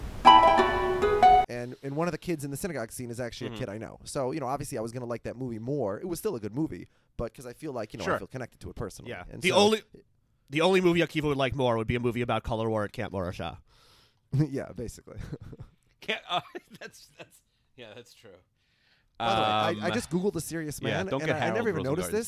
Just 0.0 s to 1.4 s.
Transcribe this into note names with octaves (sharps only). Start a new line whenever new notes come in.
E4 G5 A5 B5
E5 G5
F#4 D5
G#4 B4
F#5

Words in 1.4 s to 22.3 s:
and and one of the kids in the synagogue scene is actually Mm-hmm. a kid I know. So you know, obviously, I was gonna like that movie more. It was still a good movie, but because I feel like you know I feel connected to it personally. Yeah. and the so- only the only movie Akiva would like more would be a movie about color war at Camp Morasha. yeah, basically. Can't, uh, that's that's yeah, that's true. By the way, I, I Um, just googled the serious yeah, man, don't and get I, I Harold never even noticed Rosengarten this.